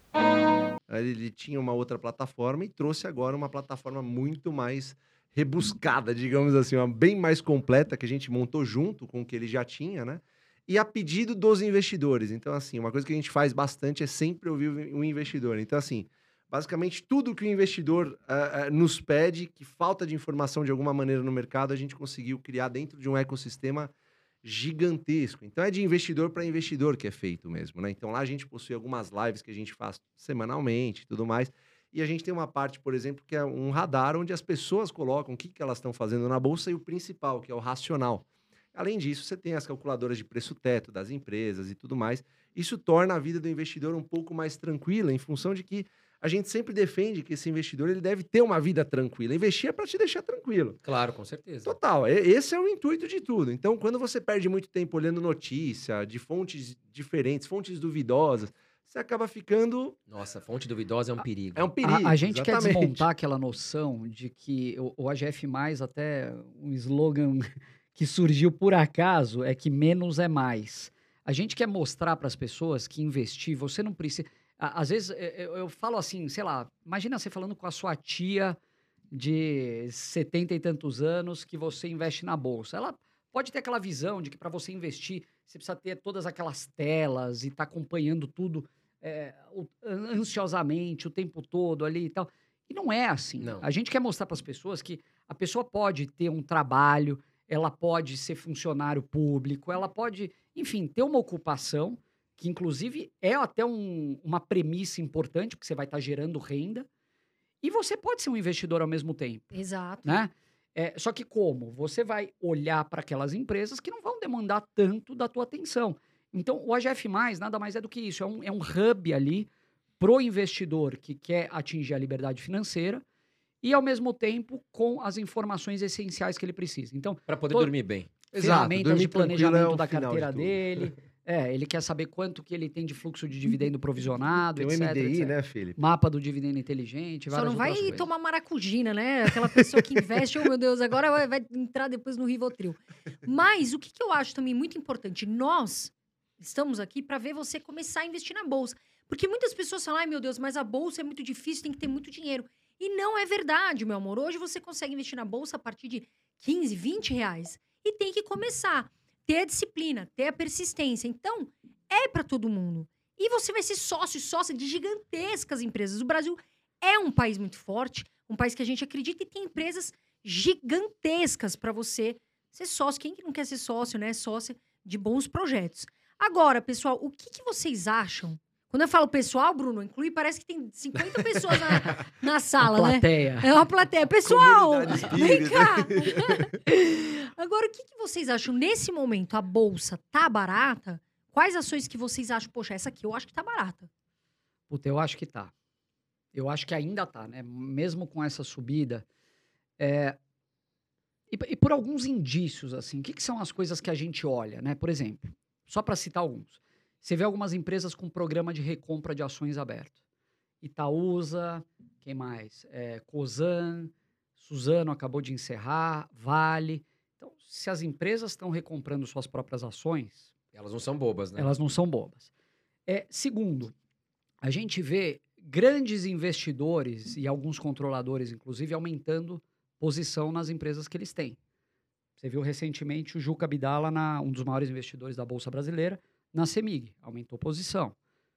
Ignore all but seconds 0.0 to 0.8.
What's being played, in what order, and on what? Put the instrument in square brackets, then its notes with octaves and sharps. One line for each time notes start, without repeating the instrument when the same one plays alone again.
[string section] A2 F#3 B3 D#4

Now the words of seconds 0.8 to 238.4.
Ele, tinha uma outra plataforma e trouxe agora uma plataforma muito mais rebuscada, digamos assim, uma bem mais completa que a gente montou junto com o que ele já tinha, né? e a pedido dos investidores. Então, assim, uma coisa que a gente faz bastante é sempre ouvir o investidor. Então, assim, basicamente tudo que o investidor uh, uh, nos pede, que falta de informação de alguma maneira no mercado, a gente conseguiu criar dentro de um ecossistema gigantesco. Então é de investidor para investidor que é feito mesmo, né? Então lá a gente possui algumas lives que a gente faz semanalmente e tudo mais. E a gente tem uma parte, por exemplo, que é um radar onde as pessoas colocam o que, que elas estão fazendo na bolsa e o principal, que é o racional. Além disso, você tem as calculadoras de preço teto das empresas e tudo mais. Isso torna a vida do investidor um pouco mais tranquila, em função de que a gente sempre defende que esse investidor ele deve ter uma vida tranquila. Investir é para te deixar tranquilo. Claro, com certeza. Total. Esse é o intuito de tudo. Então, quando você perde muito tempo olhando notícia de fontes diferentes, fontes duvidosas, você acaba ficando. Nossa, fonte duvidosa é um perigo. É um perigo. A, a gente exatamente. quer desmontar aquela noção de que o, o AGF, até um slogan que surgiu por acaso, é que menos é mais. A gente quer mostrar para as pessoas que investir, você não precisa. Às vezes eu, eu falo assim, sei lá, imagina você falando com a sua tia de setenta e tantos anos que você investe na bolsa. Ela pode ter aquela visão de que para você investir você precisa ter todas aquelas telas e estar tá acompanhando tudo é, ansiosamente o tempo todo ali e tal. E não é assim. Não. A gente quer mostrar para as pessoas que a pessoa pode ter um trabalho, ela pode ser funcionário público, ela pode, enfim, ter uma ocupação, que inclusive é até um, uma premissa importante, porque você vai estar tá gerando renda, e você pode ser um investidor ao mesmo tempo. Exato. Né? É, só que como? Você vai olhar para aquelas empresas que não vão demandar tanto da tua atenção. Então, o AGF+, nada mais é do que isso. É um, é um hub ali pro investidor que quer atingir a liberdade financeira e, ao mesmo tempo, com as informações essenciais que ele precisa. Então, para poder dormir bem. Ferramentas de planejamento é da carteira de dele. É, ele quer saber quanto que ele tem de fluxo de dividendo provisionado, tem etc, o MDI, etc. né, Felipe? Mapa do dividendo inteligente, Só não vai tomar maracujina, né? Aquela pessoa que investe, oh meu Deus, agora vai, vai entrar depois no Rivotril. Mas o que, que eu acho também muito importante, nós estamos aqui para ver você começar a investir na bolsa. Porque muitas pessoas falam, ai meu Deus, mas a bolsa é muito difícil, tem que ter muito dinheiro. E não é verdade, meu amor. Hoje você consegue investir na bolsa a partir de 15, 20 reais. E tem que começar ter a disciplina, ter a persistência. Então, é para todo mundo. E você vai ser sócio, sócia de gigantescas empresas. O Brasil é um país muito forte, um país que a gente acredita e tem empresas gigantescas para você ser sócio. Quem que não quer ser sócio, né? Sócia de bons projetos. Agora, pessoal, o que, que vocês acham? Quando eu falo pessoal, Bruno, inclui, parece que tem 50 pessoas na, na sala, uma plateia. né? É uma plateia. Pessoal, vem cá. Agora, o que, que vocês acham? Nesse momento, a bolsa tá barata? Quais ações que vocês acham? Poxa, essa aqui eu acho que tá barata. Puta, eu acho que tá. Eu acho que ainda tá, né? Mesmo com essa subida. É... E, e, por alguns indícios, assim, o que, que são as coisas que a gente olha, né? Por exemplo, só para citar alguns. Você vê algumas empresas com programa de recompra de ações aberto. Itaúsa, quem mais? É, Cosan, Suzano acabou de encerrar, Vale. Então, se as empresas estão recomprando suas próprias ações. Elas não são bobas, né? Elas não são bobas. É, segundo, a gente vê grandes investidores e alguns controladores, inclusive, aumentando posição nas empresas que eles têm. Você viu recentemente o Juca Bidala, na, um dos maiores investidores da Bolsa Brasileira, na CEMIG, aumentou posição.